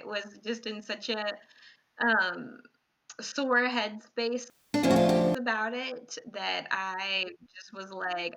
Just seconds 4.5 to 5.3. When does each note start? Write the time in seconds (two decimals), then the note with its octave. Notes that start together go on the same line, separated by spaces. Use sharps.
4.74 D4
4.83 D2 D3 F3 C#4
4.91 F#4
4.96 F4
5.09 G4